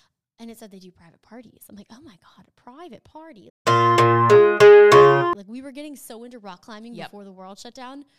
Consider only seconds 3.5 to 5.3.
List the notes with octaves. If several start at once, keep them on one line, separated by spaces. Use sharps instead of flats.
A#2 F4
A#2
G#3
G#3
C#3 F4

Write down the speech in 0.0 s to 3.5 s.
and it said they do private parties. I'm like, oh my god, a private party!